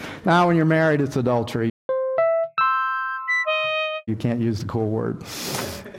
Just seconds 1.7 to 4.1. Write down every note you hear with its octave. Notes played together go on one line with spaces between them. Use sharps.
C5
E5
C6 E6 G6
B6
D#5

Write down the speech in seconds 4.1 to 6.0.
You can't use the cool word.